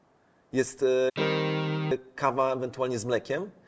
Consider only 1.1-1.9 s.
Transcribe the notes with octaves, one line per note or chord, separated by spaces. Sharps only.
D#3 G3 C4 D#4 A#4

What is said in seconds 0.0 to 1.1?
Jest e,